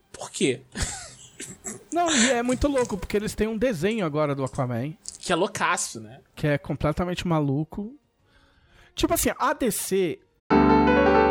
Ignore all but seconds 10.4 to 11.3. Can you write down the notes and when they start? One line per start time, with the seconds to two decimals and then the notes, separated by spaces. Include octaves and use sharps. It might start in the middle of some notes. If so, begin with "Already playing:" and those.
10.50 D2 D3 G3 B3 A4
10.69 A4
10.87 B4
10.97 C#5
11.06 G4
11.15 A4